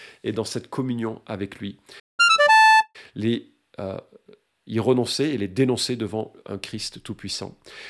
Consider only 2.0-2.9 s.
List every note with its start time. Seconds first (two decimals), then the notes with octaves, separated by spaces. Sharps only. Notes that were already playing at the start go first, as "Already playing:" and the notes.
2.20 F6
2.29 E6
2.39 D5
2.49 A5